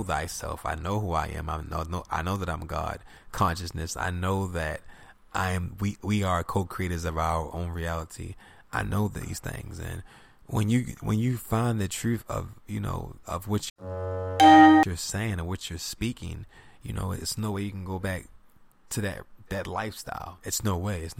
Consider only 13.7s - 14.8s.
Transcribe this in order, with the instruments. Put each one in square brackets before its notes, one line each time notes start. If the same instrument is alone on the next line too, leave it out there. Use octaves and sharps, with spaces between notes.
[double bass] F#2
[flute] D#4 [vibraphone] G5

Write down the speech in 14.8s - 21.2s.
you're saying and what you're speaking, you know it's no way you can go back to that that lifestyle. It's no way. It's